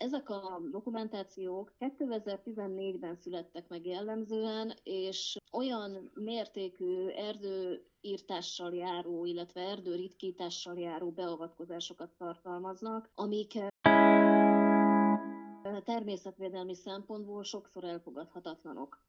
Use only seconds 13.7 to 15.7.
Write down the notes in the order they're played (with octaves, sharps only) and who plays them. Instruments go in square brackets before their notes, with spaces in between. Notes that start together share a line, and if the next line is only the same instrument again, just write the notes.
[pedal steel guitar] G#3 C#4 E4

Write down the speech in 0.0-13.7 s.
Ezek a dokumentációk 2014-ben születtek meg jellemzően, és olyan mértékű erdő írtással járó, illetve erdőritkítással járó beavatkozásokat tartalmaznak, amik